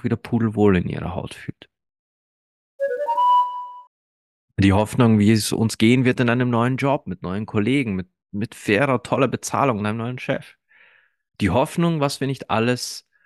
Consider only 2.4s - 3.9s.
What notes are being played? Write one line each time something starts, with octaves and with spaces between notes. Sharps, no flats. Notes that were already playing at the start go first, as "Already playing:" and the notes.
C#5
B4
D5
A#5
B5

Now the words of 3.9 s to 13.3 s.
Die Hoffnung, wie es uns gehen wird in einem neuen Job, mit neuen Kollegen, mit, mit fairer, toller Bezahlung einem neuen Chef. Die Hoffnung, was wir nicht alles